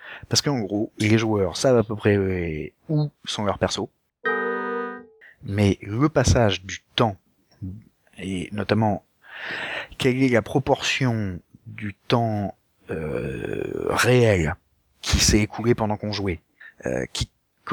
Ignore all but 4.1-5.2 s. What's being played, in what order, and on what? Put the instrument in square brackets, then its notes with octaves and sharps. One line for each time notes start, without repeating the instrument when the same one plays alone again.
[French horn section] G3 A#4 [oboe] B3 [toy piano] A4 F#5 G#5 [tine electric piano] G6 A#6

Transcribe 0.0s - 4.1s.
Parce qu'en gros, les joueurs savent à peu près euh, où sont leurs persos,